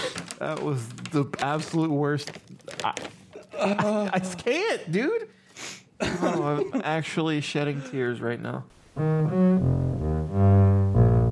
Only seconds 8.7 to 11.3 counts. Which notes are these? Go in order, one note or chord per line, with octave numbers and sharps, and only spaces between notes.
D#3
F#3
F1
D#2
G2
A#1